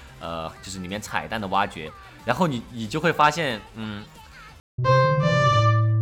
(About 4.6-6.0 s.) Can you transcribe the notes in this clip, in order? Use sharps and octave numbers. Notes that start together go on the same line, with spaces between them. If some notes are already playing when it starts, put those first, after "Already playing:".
B2
C3 C5
D3
D3
E3 D5
C3
B2
A2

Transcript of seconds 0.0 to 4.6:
呃，就是里面彩蛋的挖掘。然后你你就会发现，嗯，